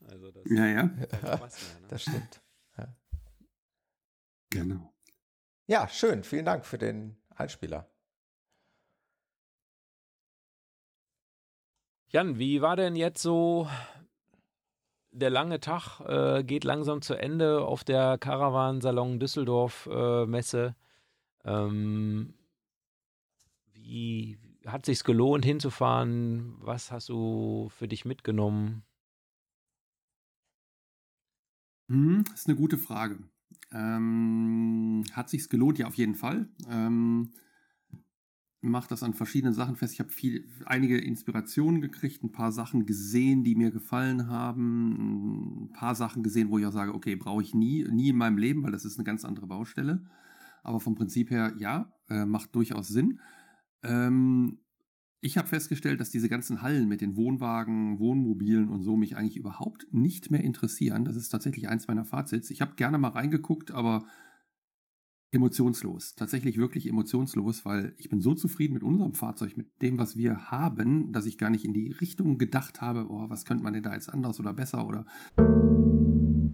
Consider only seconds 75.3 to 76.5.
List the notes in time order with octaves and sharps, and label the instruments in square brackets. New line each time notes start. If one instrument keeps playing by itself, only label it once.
[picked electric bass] D#2 F#3 A3 A#3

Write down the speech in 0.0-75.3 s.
Also das Ja, ja, Spaß mehr, ne? Das stimmt. genau. Ja, schön. Vielen Dank für den Einspieler. Jan, wie war denn jetzt so der lange Tag? Äh, geht langsam zu Ende auf der Caravan Salon Düsseldorf äh. Ähm, wie hat sich's gelohnt hinzufahren? Was hast du für dich mitgenommen? Hm, ist eine gute Frage. Ähm, hat sich's gelohnt? Ja, auf jeden Fall. Ähm, macht das an verschiedenen Sachen fest. Ich habe viel, einige Inspirationen gekriegt, ein paar Sachen gesehen, die mir gefallen haben, ein paar Sachen gesehen, wo ich auch sage, okay, brauche ich nie, nie in meinem Leben, weil das ist eine ganz andere Baustelle. Aber vom Prinzip her, ja, äh, macht durchaus Sinn. Ähm, ich habe festgestellt, dass diese ganzen Hallen mit den Wohnwagen, Wohnmobilen und so mich eigentlich überhaupt nicht mehr interessieren. Das ist tatsächlich eins meiner Fazits. Ich habe gerne mal reingeguckt, aber emotionslos. Tatsächlich wirklich emotionslos, weil ich bin so zufrieden mit unserem Fahrzeug, mit dem, was wir haben, dass ich gar nicht in die Richtung gedacht habe, oh, was könnte man denn da jetzt anders oder besser oder